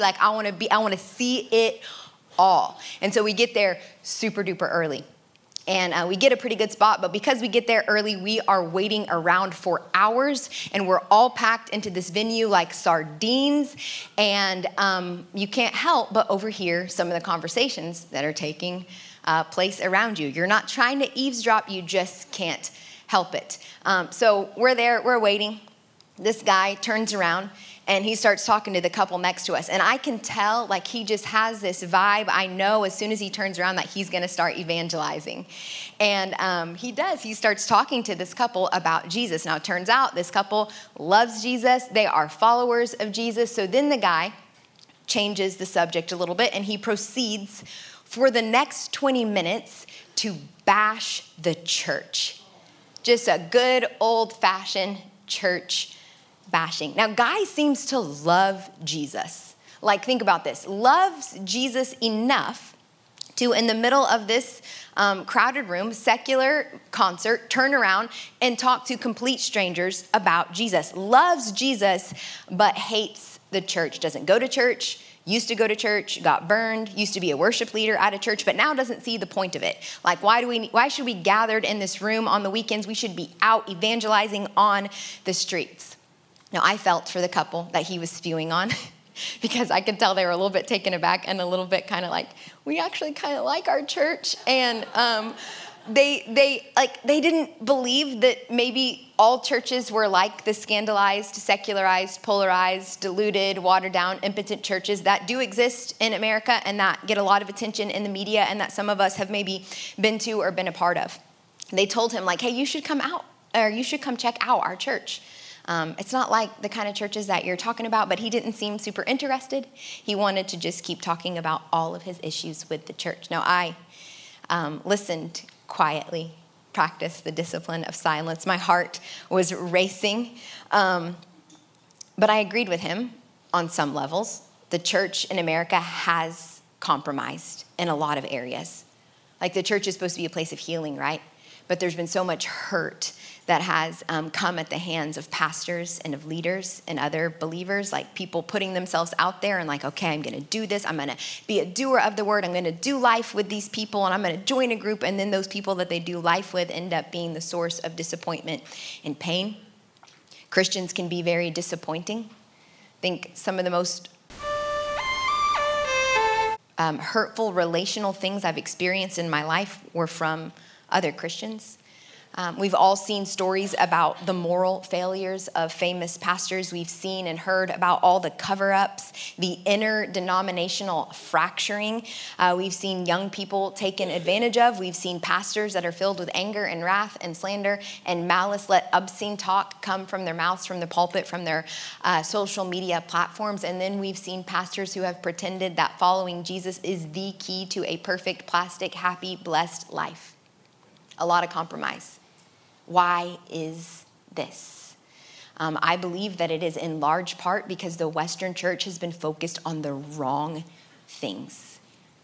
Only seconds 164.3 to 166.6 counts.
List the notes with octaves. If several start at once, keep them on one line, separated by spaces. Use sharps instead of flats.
D5
C6
D6
D5
C5
A4